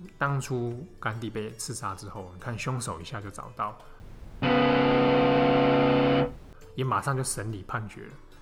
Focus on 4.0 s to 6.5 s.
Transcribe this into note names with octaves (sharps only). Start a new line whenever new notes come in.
C#3 B3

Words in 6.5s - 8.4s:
也马上就审理判决了。